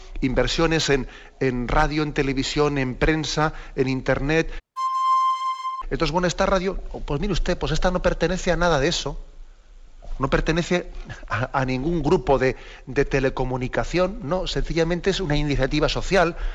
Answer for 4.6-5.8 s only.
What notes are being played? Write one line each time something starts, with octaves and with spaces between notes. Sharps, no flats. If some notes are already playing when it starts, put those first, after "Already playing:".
C6
C6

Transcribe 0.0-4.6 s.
inversiones en, en radio, en televisión, en prensa, en internet.